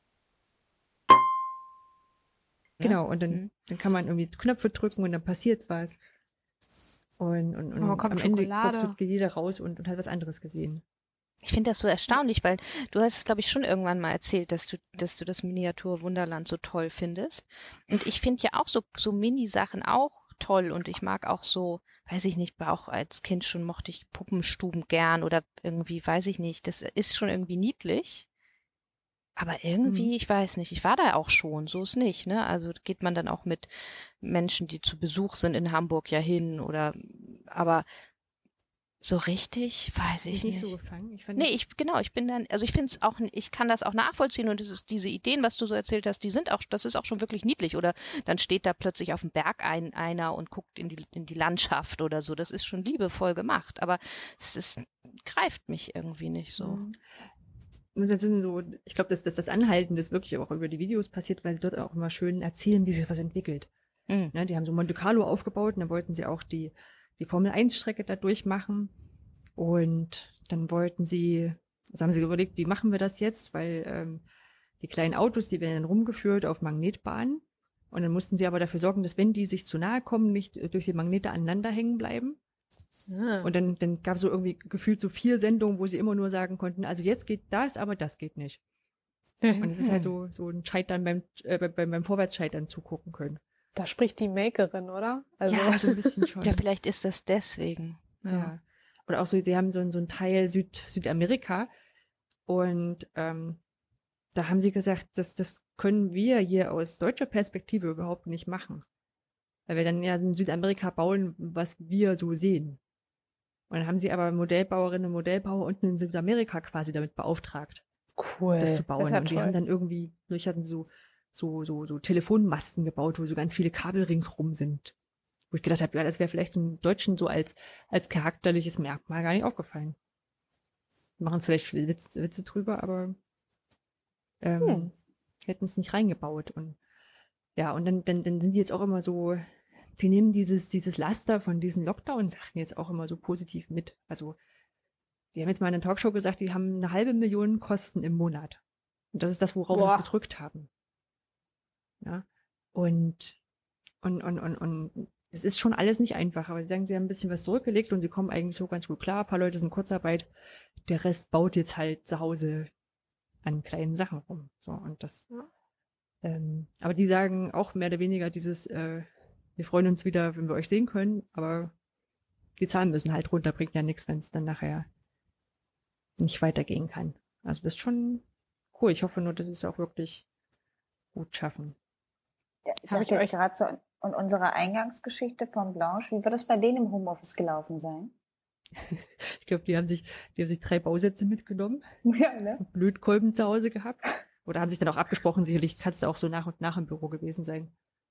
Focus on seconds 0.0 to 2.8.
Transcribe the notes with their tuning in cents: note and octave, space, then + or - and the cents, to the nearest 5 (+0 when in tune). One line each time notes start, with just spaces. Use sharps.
C6 +10